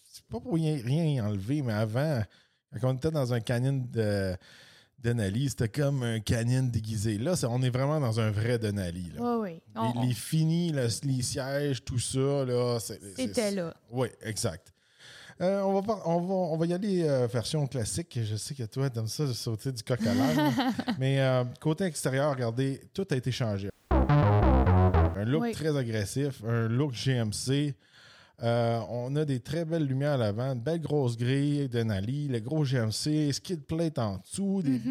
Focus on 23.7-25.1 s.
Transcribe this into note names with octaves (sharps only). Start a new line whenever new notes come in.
C2
D3
G#2
C2
F#2
E2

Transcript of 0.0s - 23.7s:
c'est pas pour rien, rien y enlever, mais avant, quand on était dans un canyon de Denali, c'était comme un canyon déguisé. Là, on est vraiment dans un vrai Denali. là. Oui, oui. On- Les, finis, le- les sièges, tout ça, là. C'était là. Oui, exact. Euh, on, va on, va, on va y aller euh, version classique. Je sais que toi, t'aimes ça de sauter du coq à l'âne. mais euh, côté extérieur, regardez, tout a été changé.